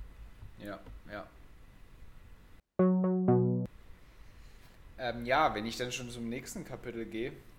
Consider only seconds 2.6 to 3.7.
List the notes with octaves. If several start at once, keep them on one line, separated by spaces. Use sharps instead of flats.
F#3
F#3
B2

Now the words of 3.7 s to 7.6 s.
Ähm, ja, wenn ich dann schon zum nächsten Kapitel gehe,